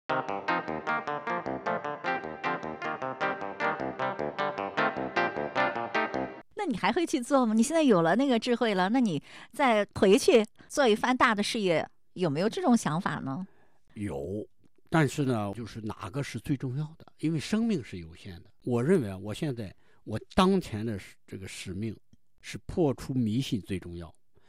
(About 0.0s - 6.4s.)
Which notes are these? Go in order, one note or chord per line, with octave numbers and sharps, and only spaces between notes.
C3 D#3
G2
F3 C4 D#4
D#2
D#3 A#3
D3
F3 A#3
C2
A#2 F3 A3
D3
F3 C4 G4
D#2
D3 F3 C4 G4
D#2
D#3 A#3 F4
C3
D#3 G3 C4 G4
G2
D#3 G3 A#3 D4
C2
C3 G3
D2
D3 G3
G2
D#3 A3 C4 F4
C2
A#2 F3 C4 G4
D2
C3 G3 D4 F4
A#2
A3 D#4 G4
C2